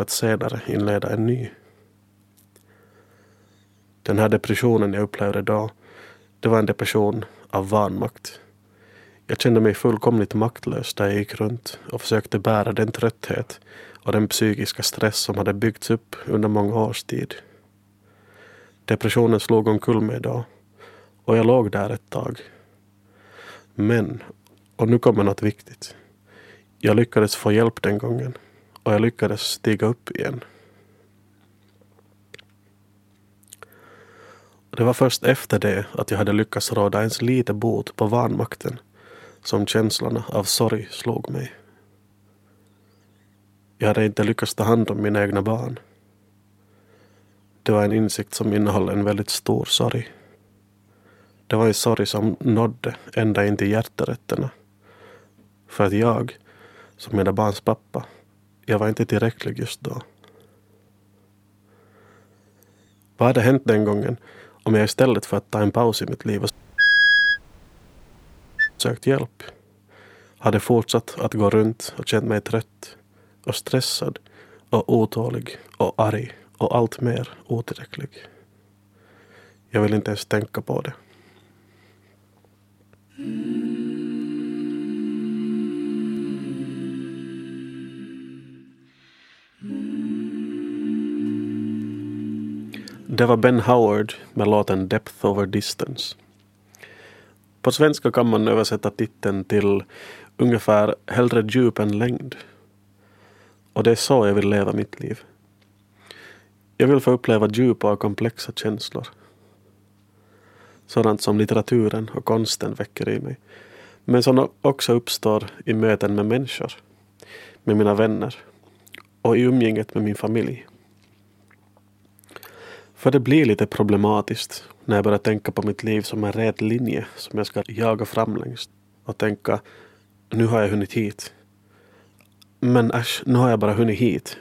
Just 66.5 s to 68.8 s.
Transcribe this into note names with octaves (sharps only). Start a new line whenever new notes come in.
G#6
A6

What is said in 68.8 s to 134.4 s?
sökt hjälp hade fortsatt att gå runt och känt mig trött och stressad och otålig och arg och allt mer otillräcklig. Jag vill inte ens tänka på det. Det var Ben Howard med låten Depth over distance. På svenska kan man översätta titeln till ungefär hellre djup än längd. Och det är så jag vill leva mitt liv. Jag vill få uppleva djupa och komplexa känslor. Sådant som litteraturen och konsten väcker i mig. Men som också uppstår i möten med människor. Med mina vänner. Och i umgänget med min familj. För det blir lite problematiskt när jag börjar tänka på mitt liv som en rät linje som jag ska jaga framlängs och tänka nu har jag hunnit hit. Men äsch, nu har jag bara hunnit hit